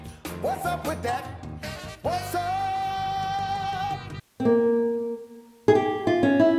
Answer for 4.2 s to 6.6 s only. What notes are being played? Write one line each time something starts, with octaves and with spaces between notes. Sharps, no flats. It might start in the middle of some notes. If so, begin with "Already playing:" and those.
C4
A#3
G#4
G4
F4
C#4
E4